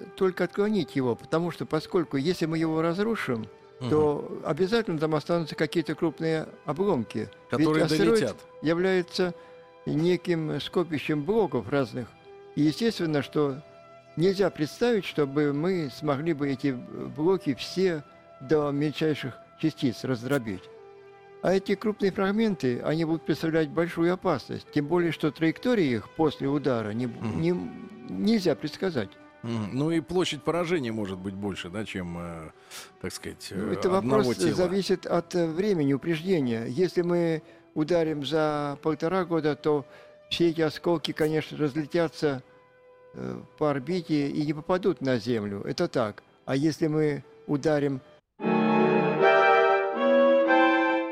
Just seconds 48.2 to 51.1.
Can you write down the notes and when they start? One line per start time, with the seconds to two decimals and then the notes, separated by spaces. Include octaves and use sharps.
48.42 D#3 F#3 A3 A4 G#5
49.19 G4 A#4 B4 D5 E5 G5
49.95 B3 E4 C#5
50.46 E4 C5 G5 A5